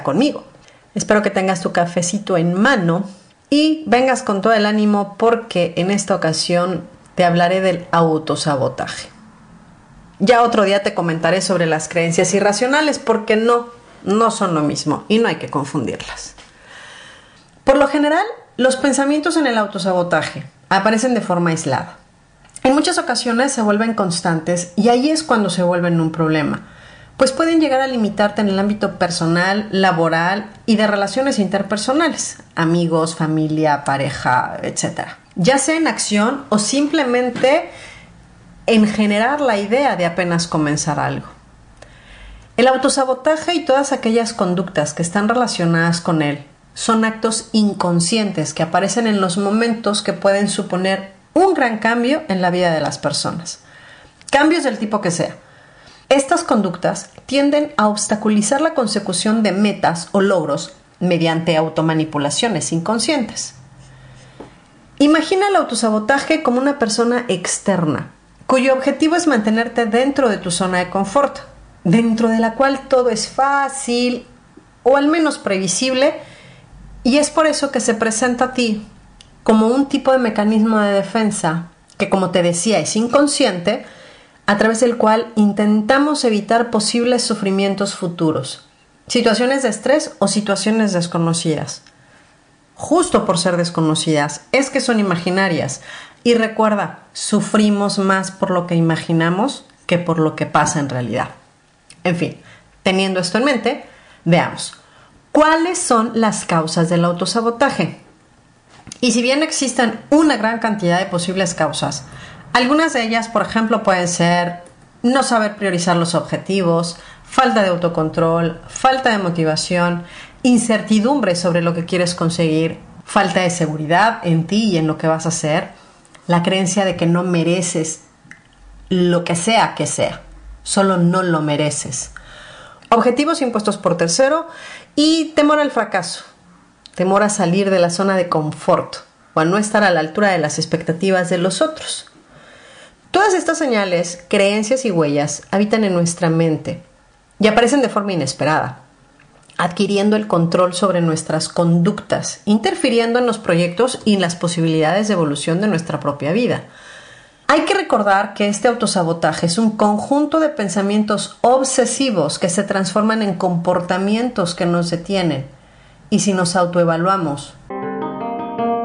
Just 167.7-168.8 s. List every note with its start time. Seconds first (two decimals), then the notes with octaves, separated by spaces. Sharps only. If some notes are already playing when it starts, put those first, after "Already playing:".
Already playing: G3 C4
167.82 D3
168.02 D#4
168.20 A#3
168.39 D#4
168.58 A#3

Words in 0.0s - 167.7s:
conmigo. Espero que tengas tu cafecito en mano y vengas con todo el ánimo porque en esta ocasión te hablaré del autosabotaje. Ya otro día te comentaré sobre las creencias irracionales porque no, no son lo mismo y no hay que confundirlas. Por lo general, los pensamientos en el autosabotaje aparecen de forma aislada en muchas ocasiones se vuelven constantes y ahí es cuando se vuelven un problema, pues pueden llegar a limitarte en el ámbito personal, laboral y de relaciones interpersonales, amigos, familia, pareja, etc. Ya sea en acción o simplemente en generar la idea de apenas comenzar algo. El autosabotaje y todas aquellas conductas que están relacionadas con él son actos inconscientes que aparecen en los momentos que pueden suponer un gran cambio en la vida de las personas. Cambios del tipo que sea. Estas conductas tienden a obstaculizar la consecución de metas o logros mediante automanipulaciones inconscientes. Imagina el autosabotaje como una persona externa, cuyo objetivo es mantenerte dentro de tu zona de confort, dentro de la cual todo es fácil o al menos previsible, y es por eso que se presenta a ti como un tipo de mecanismo de defensa que, como te decía, es inconsciente, a través del cual intentamos evitar posibles sufrimientos futuros, situaciones de estrés o situaciones desconocidas. Justo por ser desconocidas, es que son imaginarias. Y recuerda, sufrimos más por lo que imaginamos que por lo que pasa en realidad. En fin, teniendo esto en mente, veamos, ¿cuáles son las causas del autosabotaje? Y si bien existen una gran cantidad de posibles causas, algunas de ellas, por ejemplo, pueden ser no saber priorizar los objetivos, falta de autocontrol, falta de motivación, incertidumbre sobre lo que quieres conseguir, falta de seguridad en ti y en lo que vas a hacer, la creencia de que no mereces lo que sea que sea, solo no lo mereces. Objetivos impuestos por tercero y temor al fracaso, temor a salir de la zona de confort o a no estar a la altura de las expectativas de los otros. Todas estas señales, creencias y huellas habitan en nuestra mente y aparecen de forma inesperada, adquiriendo el control sobre nuestras conductas, interfiriendo en los proyectos y en las posibilidades de evolución de nuestra propia vida. Hay que recordar que este autosabotaje es un conjunto de pensamientos obsesivos que se transforman en comportamientos que nos detienen y si nos autoevaluamos,